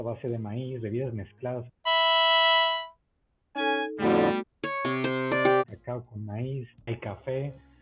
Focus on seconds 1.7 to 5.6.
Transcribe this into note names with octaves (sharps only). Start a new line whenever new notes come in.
E5 B5
C#4 D#4 A4 G#5
F2 A2 D3 G3 A3 B3 F#4
C#5
C3
C5
D5
G4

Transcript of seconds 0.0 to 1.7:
a base de maíz, bebidas mezcladas